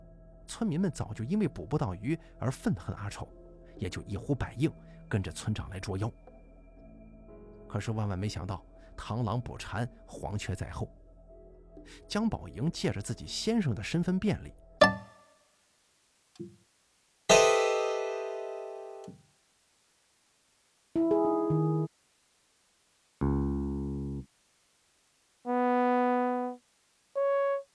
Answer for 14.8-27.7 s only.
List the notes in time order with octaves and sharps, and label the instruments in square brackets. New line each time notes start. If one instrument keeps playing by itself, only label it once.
[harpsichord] D5 A5
G4 A4 B4 C5 D#5 E5
[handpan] E4
G#4
D#4
D#3
[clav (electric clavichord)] C#2
[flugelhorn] B3
C#5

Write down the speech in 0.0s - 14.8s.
村民们早就因为捕不到鱼而愤恨阿丑，也就一呼百应，跟着村长来捉妖。可是万万没想到，螳螂捕蝉，黄雀在后。江宝莹借着自己先生的身份便利。